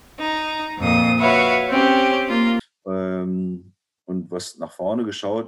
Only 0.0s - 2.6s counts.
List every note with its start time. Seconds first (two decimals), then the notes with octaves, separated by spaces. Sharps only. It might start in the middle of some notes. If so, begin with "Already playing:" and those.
0.19 D#4 A#5
0.78 F2 A#2 D#6
1.19 F#4 B4 C#5 E5 F5
1.68 C4 C#4 G4
2.28 A#3 F4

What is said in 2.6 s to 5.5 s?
Ähm, und was nach vorne geschaut